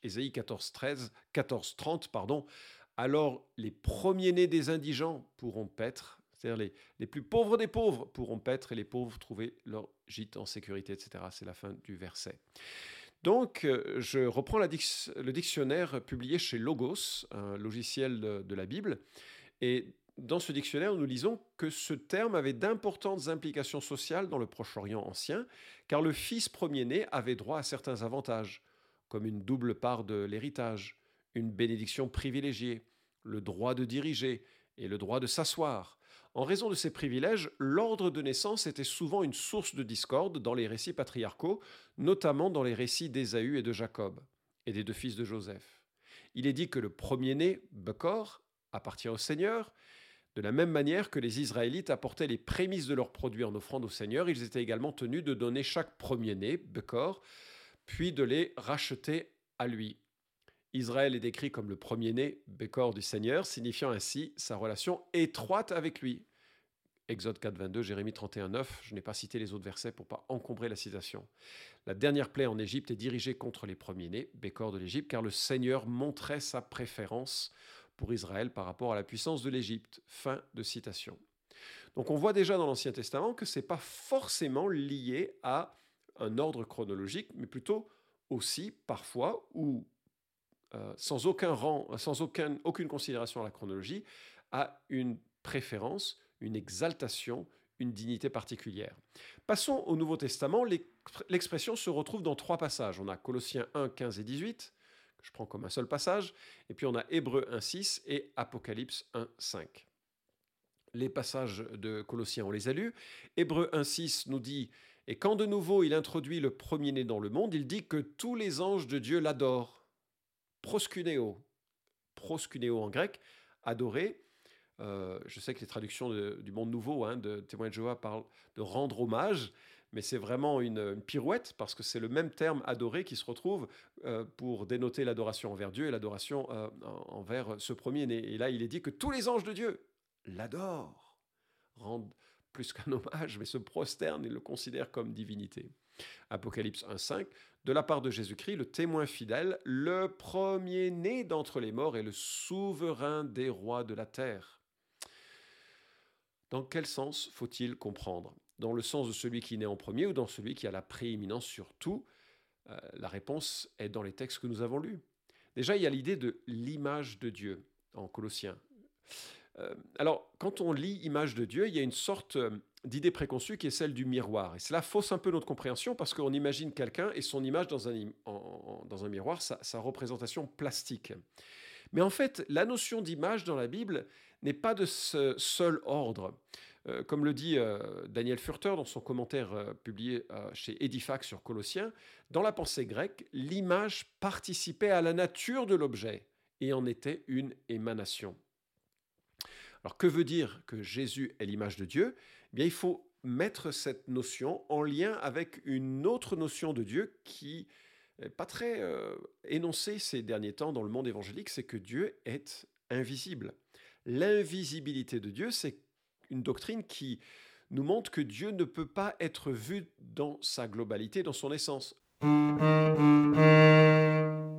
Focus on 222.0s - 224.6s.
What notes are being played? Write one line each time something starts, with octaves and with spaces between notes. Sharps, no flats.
D3
D#3
D3
D#3